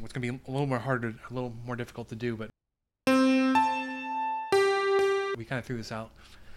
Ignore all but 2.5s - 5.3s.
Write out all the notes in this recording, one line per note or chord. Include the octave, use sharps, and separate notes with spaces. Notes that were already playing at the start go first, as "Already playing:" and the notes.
C4
A5
G4
G4